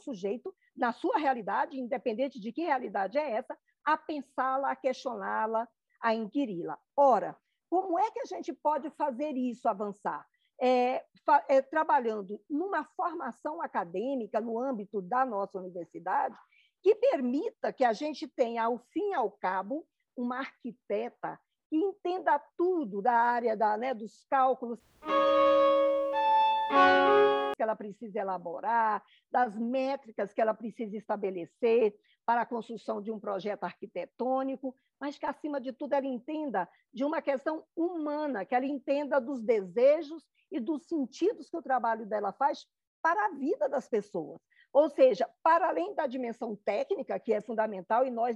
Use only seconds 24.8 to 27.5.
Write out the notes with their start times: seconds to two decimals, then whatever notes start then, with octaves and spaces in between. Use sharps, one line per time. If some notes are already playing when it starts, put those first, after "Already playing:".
25.04 D#4 C#5
26.13 A5
26.70 C#4 F#4
27.06 G#4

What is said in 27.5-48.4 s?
que ela precisa elaborar, das métricas que ela precisa estabelecer para a construção de um projeto arquitetônico, mas que, acima de tudo, ela entenda de uma questão humana, que ela entenda dos desejos e dos sentidos que o trabalho dela faz para a vida das pessoas. Ou seja, para além da dimensão técnica, que é fundamental, e nós